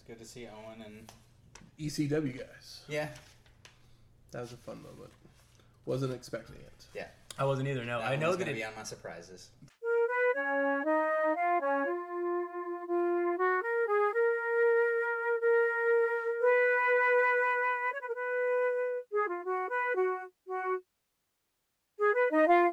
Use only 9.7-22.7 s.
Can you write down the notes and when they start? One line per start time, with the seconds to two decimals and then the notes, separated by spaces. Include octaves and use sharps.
9.83 A#4
10.08 B4
10.34 C#4 C#5
10.84 D#4 D#5
11.35 F4 F5
11.60 C#4 C#5
11.86 F4
12.87 F4
13.38 F#4
13.63 A#4
13.87 G#4
14.14 A#4
15.40 A#4
16.41 B4
17.92 C#5
18.01 B4
18.08 A#4
18.15 B4
19.11 G#4
19.27 F4
19.45 F#4
19.69 B4
19.96 F#4
20.46 F#4
21.98 G#4
22.14 B4
22.31 D#4 D#5
22.47 F4 F5